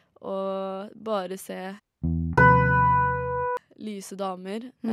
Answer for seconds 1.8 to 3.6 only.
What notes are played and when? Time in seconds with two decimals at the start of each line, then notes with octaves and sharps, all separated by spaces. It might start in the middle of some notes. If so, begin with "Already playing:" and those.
2.04 E2
2.37 D#2 C3 F3 B4